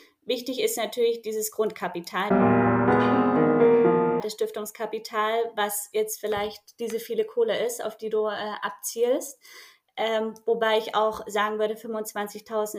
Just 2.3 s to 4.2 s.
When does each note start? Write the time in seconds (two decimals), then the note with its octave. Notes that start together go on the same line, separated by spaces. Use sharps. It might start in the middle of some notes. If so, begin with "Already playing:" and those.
Already playing: B1 E2 F#3 G3
2.40 A#2
2.64 A#2
2.88 G#3 B3
3.12 C4
3.36 D#3
3.60 A#3
3.84 F3